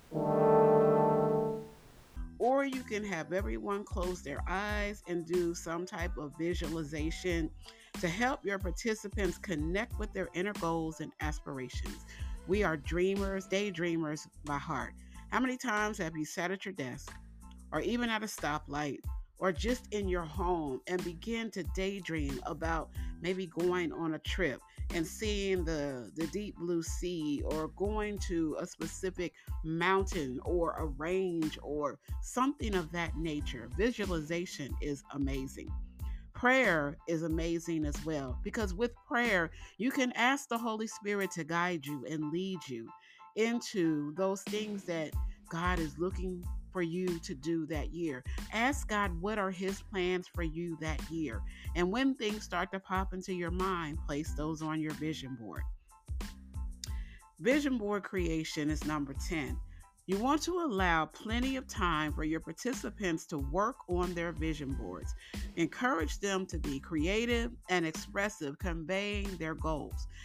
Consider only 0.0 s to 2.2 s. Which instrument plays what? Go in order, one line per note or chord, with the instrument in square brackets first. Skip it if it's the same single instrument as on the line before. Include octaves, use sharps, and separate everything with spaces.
[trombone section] D3 D#3 G3 A3 A4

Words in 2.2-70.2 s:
or you can have everyone close their eyes and do some type of visualization to help your participants connect with their inner goals and aspirations. We are dreamers, daydreamers by heart. How many times have you sat at your desk or even at a stoplight or just in your home and begin to daydream about maybe going on a trip and seeing the, the deep blue sea or going to a specific mountain or a range or something of that nature. Visualization is amazing. Prayer is amazing as well because with prayer, you can ask the Holy Spirit to guide you and lead you into those things that God is looking for you to do that year. Ask God what are His plans for you that year. And when things start to pop into your mind, place those on your vision board. Vision board creation is number 10. You want to allow plenty of time for your participants to work on their vision boards. Encourage them to be creative and expressive, conveying their goals.